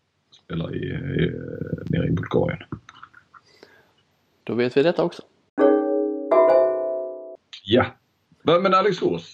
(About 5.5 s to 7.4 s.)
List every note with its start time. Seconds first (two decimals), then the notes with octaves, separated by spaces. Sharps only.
5.58 C#4 D#4 G#4 A#4 C#5
6.31 F#4 B4 E5 G#5 B5 D6
6.48 A4 C5 E5 G#5